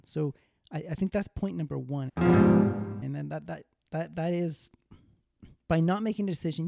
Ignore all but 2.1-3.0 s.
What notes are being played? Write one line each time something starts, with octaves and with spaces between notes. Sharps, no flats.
E2 G#2 B2 F3 G3